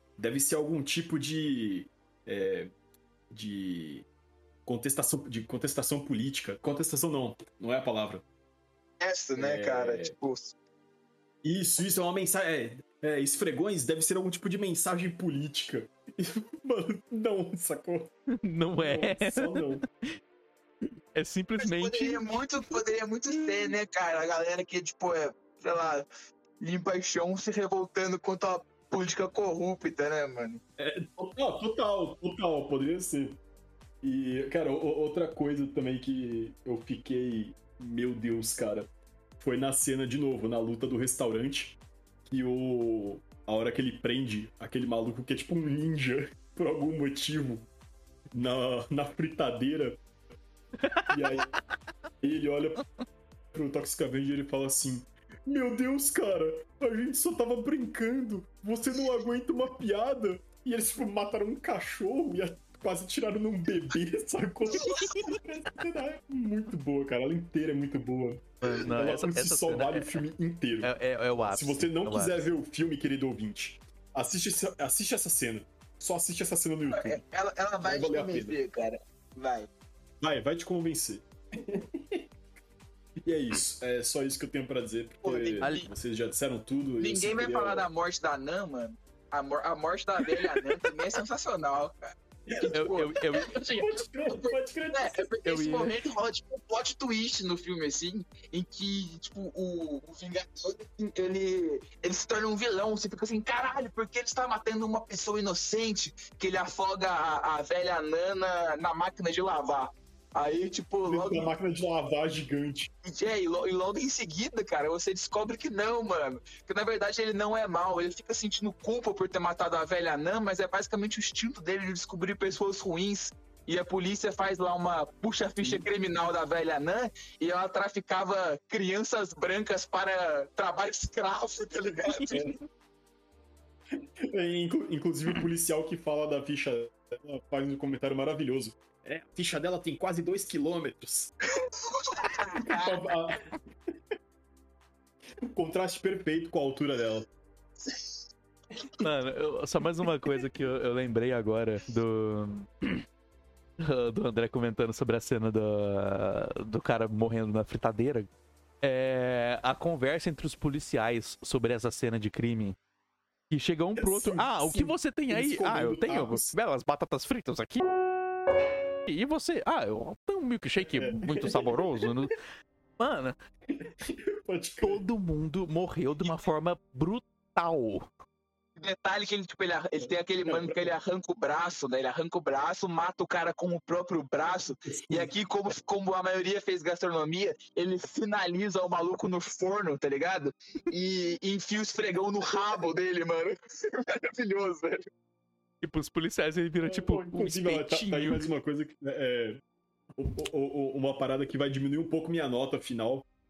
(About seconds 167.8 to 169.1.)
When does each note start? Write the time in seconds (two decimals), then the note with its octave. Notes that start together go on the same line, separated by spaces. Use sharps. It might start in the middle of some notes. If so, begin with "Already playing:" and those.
Already playing: F#4
168.47 C#5